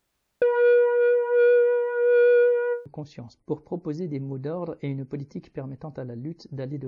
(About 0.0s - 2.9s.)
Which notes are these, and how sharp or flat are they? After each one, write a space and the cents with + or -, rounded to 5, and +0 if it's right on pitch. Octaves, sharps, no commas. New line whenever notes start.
B4 -40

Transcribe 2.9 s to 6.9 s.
conscience, pour proposer des mots d'ordre et une politique permettant à la lutte d'aller de